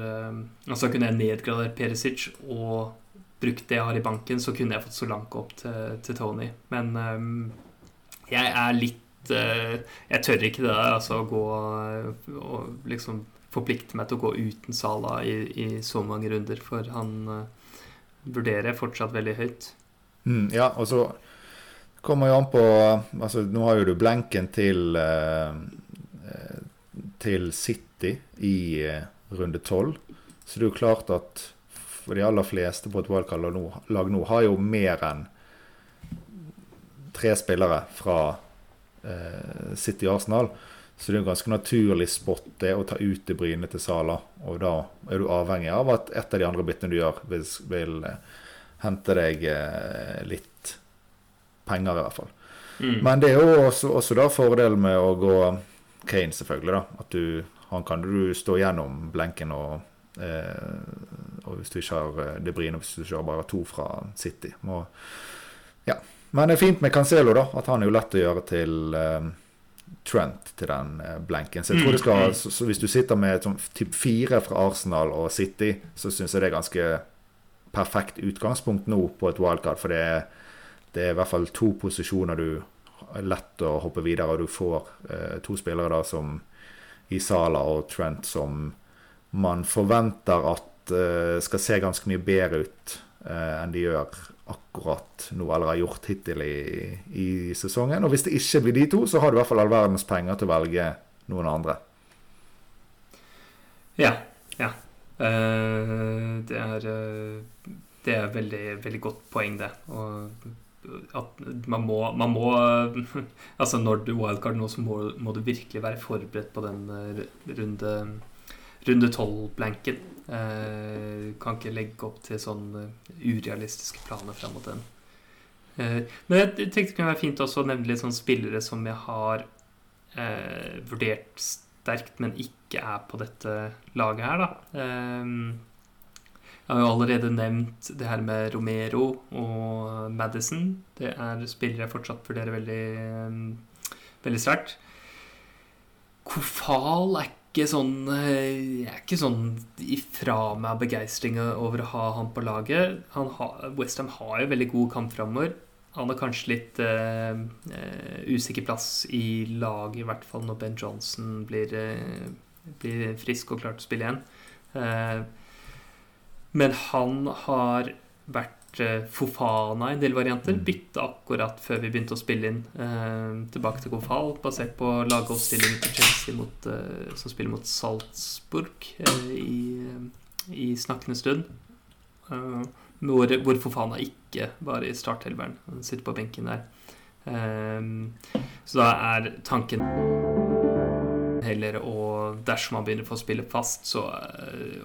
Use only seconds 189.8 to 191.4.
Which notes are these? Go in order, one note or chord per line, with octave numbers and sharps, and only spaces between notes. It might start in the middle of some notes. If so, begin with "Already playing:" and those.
Already playing: D2 C4
D3 A3
D2 A3
G3
D3 A3
D4
D2
D3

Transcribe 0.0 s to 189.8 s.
uh, Altså kunne jeg nedgradert Perisic og brukt det jeg har i banken, så kunne jeg fått Solanke opp til, til Tony. Men um, jeg er litt uh, Jeg tør ikke det der, altså å gå og liksom forplikte meg til å gå uten Sala i, i så mange runder, for han uh, vurderer fortsatt veldig høyt. Mm, ja, og så kommer jo an på altså Nå har jo du blenken til uh, til City i runde tolv, så det er jo klart at for de aller fleste på et wildcard-lag nå har jo mer enn tre spillere fra City Arsenal. Så det er en ganske naturlig spot det å ta ut det brynet til Sala. Og da er du avhengig av at et av de andre byttene du gjør, vil, vil eh, hente deg eh, litt penger, i hvert fall. Mm. Men det er jo også, også da fordelen med å gå Kane, selvfølgelig. da, At du, han kan du stå gjennom blenken og Eh, og hvis du ikke har eh, De Bruyne, hvis du ikke har bare to fra City. Må, ja. Men det er fint med Cancelo, da. At han er jo lett å gjøre til eh, Trent til den eh, blenken. Så jeg tror det skal, mm. så, så hvis du sitter med sånn, typ fire fra Arsenal og City, så syns jeg det er ganske perfekt utgangspunkt nå på et wildcard. For det er, det er i hvert fall to posisjoner du er lett å hoppe videre, og du får eh, to spillere da som i Sala og Trent som man forventer at eh, skal se ganske mye bedre ut enn de gjør akkurat nå, eller har gjort hittil i, i, sesongen. Og hvis det ikke blir de to, så har du i hvert fall all verdens penger til å velge noen andre. Ja. Ja. Uh, det er Det er veldig, veldig godt poeng, det. Og at man må, man må Altså, når du wildcard nå, så må, må, du virkelig være forberedt på den runde runde tolv-blanken. Eh, kan ikke legge opp til sånn uh, urealistiske planer fram mot den. Eh, men jeg tenkte det kunne være fint også å nevne litt sånne spillere som jeg har eh, vurdert sterkt, men ikke er på dette laget her, da. Eh, Jeg har jo allerede nevnt det her med Romero og Madison. Det er spillere jeg fortsatt vurderer veldig, eh, veldig sterkt. Kofal er sånn Jeg er ikke sånn ifra meg begeistring over å ha han på laget. Han har, Westham har jo veldig god kamp framover. Han har kanskje litt uh, uh, usikker plass i laget, i hvert fall når Ben Johnson blir, uh, blir frisk og klar til å spille igjen. men han har vært Fofana i en del varianter. Mm. Bytta akkurat før vi begynte å spille inn tilbake til Kofal, basert på lagoppstillingen til Chelsea mot, som spiller mot Salzburg i, i snakkende stund. Uh, hvor, hvor Fofana ikke var i starthelveren. Han sitter på benken der. Um, så da er tanken